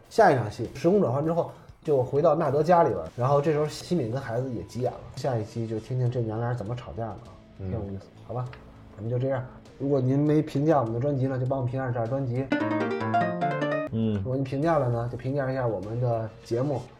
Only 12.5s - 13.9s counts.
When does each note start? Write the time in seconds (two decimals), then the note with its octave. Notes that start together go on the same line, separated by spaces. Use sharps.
12.52 D4
12.60 A2 D#4
12.71 D#4
12.80 A#3 G4
12.91 G4
13.00 A2
13.14 F5
13.21 F3 D#5
13.41 D3 F5
13.51 C5
13.61 D4 D5
13.71 D#5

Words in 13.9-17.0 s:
嗯如果您评价了呢，就评价一下我们的节目，